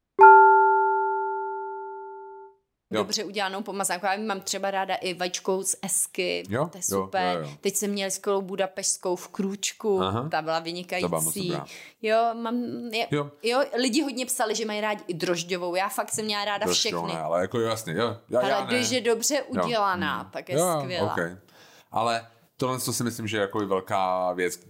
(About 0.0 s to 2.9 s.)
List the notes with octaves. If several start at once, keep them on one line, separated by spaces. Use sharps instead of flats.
G4 A5 F6